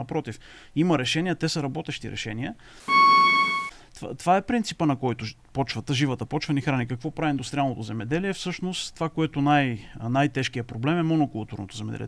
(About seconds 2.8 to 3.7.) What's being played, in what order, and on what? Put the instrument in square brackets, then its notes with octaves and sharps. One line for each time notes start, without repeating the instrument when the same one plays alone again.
[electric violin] C#6